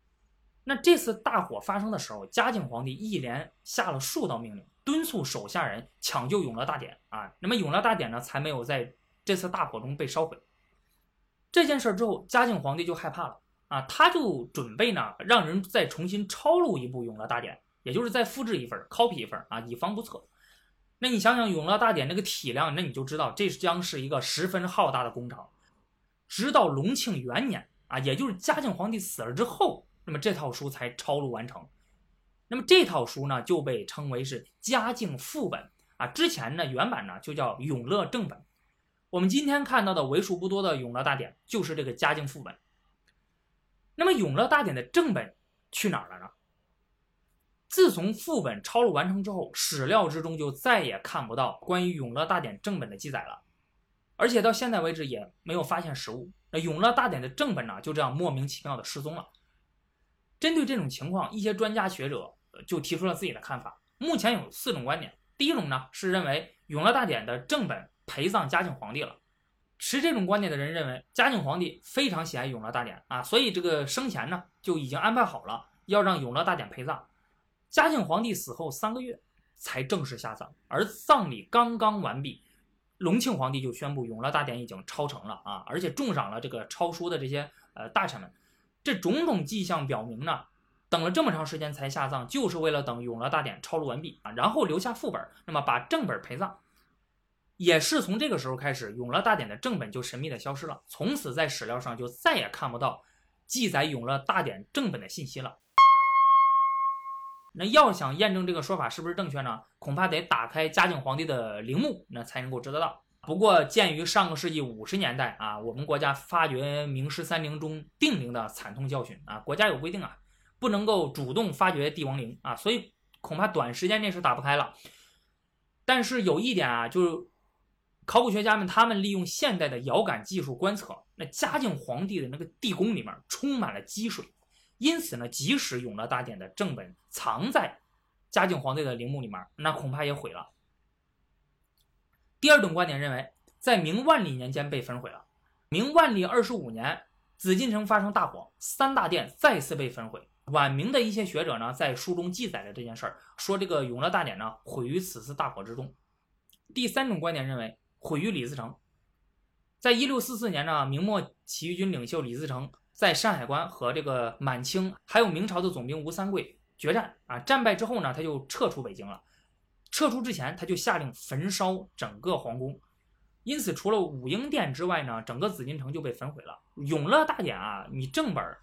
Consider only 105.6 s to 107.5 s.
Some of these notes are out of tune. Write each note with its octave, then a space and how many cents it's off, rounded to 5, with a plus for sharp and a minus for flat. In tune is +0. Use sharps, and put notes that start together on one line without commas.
C#6 -45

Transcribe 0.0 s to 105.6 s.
那这次大火发生的时候，嘉靖皇帝一连下了数道命令，敦促手下人抢救永乐大典啊。那么永乐大典呢，才没有在这次大火中被烧毁。这件事之后，嘉靖皇帝就害怕了 啊，他就准备呢，让人再重新抄录一部永乐大典，也就是再复制一份，copy 一份啊，以防不测。那你想想永乐大典那个体量，那你就知道这将是一个十分浩大的工程。直到隆庆元年啊，也就是嘉靖皇帝死了之后，那么这套书才抄录完成。那么这套书呢，就被称为是嘉靖副本啊。之前呢，原版呢就叫永乐正本。我们今天看到的为数不多的永乐大典，就是这个嘉靖副本。那么永乐大典的正本去哪儿了呢？自从副本抄录完成之后，史料之中就再也看不到关于永乐大典正本的记载了。而且到现在为止也没有发现实物。那《永乐大典》的正本呢，就这样莫名其妙的失踪了。针对这种情况，一些专家学者就提出了自己的看法。目前有四种观点。第一种呢，是认为《永乐大典》的正本陪葬嘉靖皇帝了。持这种观点的人认为，嘉靖皇帝非常喜爱《永乐大典》啊，所以这个生前呢就已经安排好了要让《永乐大典》陪葬。嘉靖皇帝死后三个月才正式下葬，而葬礼刚刚完毕。隆庆皇帝就宣布《永乐大典》已经抄成了啊，而且重赏了这个抄书的这些呃大臣们。这种种迹象表明呢，等了这么长时间才下葬，就是为了等《永乐大典》抄录完毕啊，然后留下副本，那么把正本陪葬。也是从这个时候开始，《永乐大典》的正本就神秘的消失了，从此在史料上就再也看不到记载《永乐大典》正本的信息了。